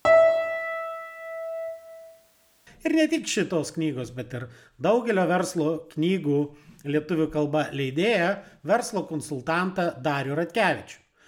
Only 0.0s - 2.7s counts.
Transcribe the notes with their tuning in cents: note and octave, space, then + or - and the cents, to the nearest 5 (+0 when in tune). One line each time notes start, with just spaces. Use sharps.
E5 -10